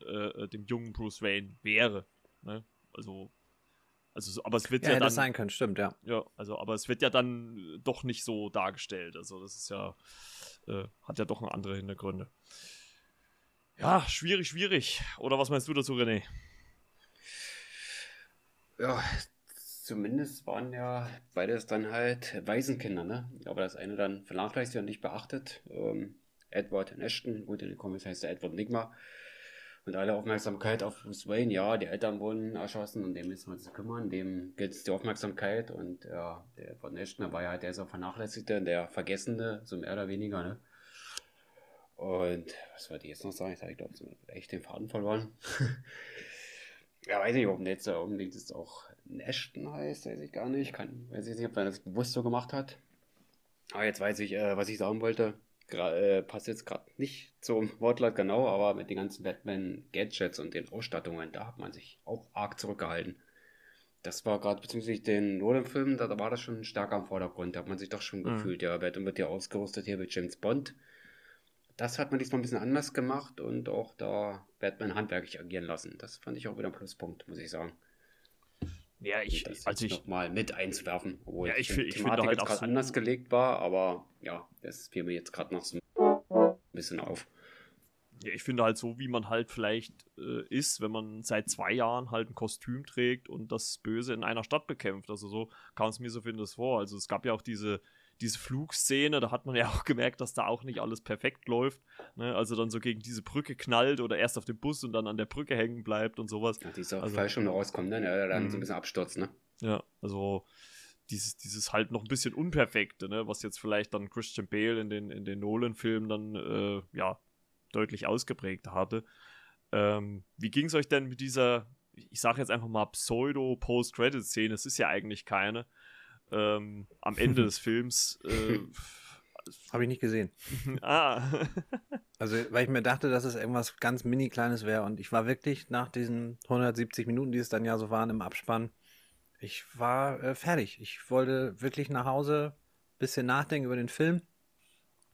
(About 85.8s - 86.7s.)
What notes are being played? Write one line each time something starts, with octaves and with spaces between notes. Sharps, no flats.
G#3 D4 F#4 A4
F#3 A3 E4 B4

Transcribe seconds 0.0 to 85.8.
äh, dem jungen Bruce Wayne wäre. Ne? Also also, aber es wird ja, ja dann sein können, stimmt, ja. Ja, also, aber es wird ja dann doch nicht so dargestellt. Also, das ist ja, äh, hat ja doch andere Hintergründe. Ja, schwierig, schwierig. Oder was meinst du dazu, René? Ja, zumindest waren ja beides dann halt Waisenkinder, ne? Aber das eine dann vernachlässigt und nicht beachtet. Ähm, Edward Ashton, gut, in den Comics heißt er Edward Nigma und alle Aufmerksamkeit auf Bruce Wayne. Ja, die Eltern wurden erschossen und dem müssen wir uns kümmern. Dem gilt es die Aufmerksamkeit und ja, der von Ashton war ja halt der so vernachlässigte, der Vergessene, so mehr oder weniger, ne? Und was wollte ich jetzt noch sagen? Ich habe, glaube ich, echt den Faden verloren. ja, weiß nicht, ob jetzt unbedingt ist auch Ashton heißt, weiß ich gar nicht. Kann, weiß ich nicht, ob er das bewusst so gemacht hat. Aber jetzt weiß ich, äh, was ich sagen wollte äh, passt jetzt gerade nicht zum Wortlaut genau, aber mit den ganzen Batman-Gadgets und den Ausstattungen, da hat man sich auch arg zurückgehalten. Das war gerade beziehungsweise den Nolan-Film, da, da, war das schon stark am Vordergrund. Da hat man sich doch schon mhm. gefühlt, ja, Batman wird ja ausgerüstet hier mit James Bond. Das hat man diesmal ein bisschen anders gemacht und auch da Batman handwerklich agieren lassen. Das fand ich auch wieder ein Pluspunkt, muss ich sagen. Ja, ich, das also ich mal mit einzuwerfen, obwohl ja, ich, die ich Thematik halt jetzt gerade anders gelegt war, aber ja, das fiel mir jetzt gerade noch so ein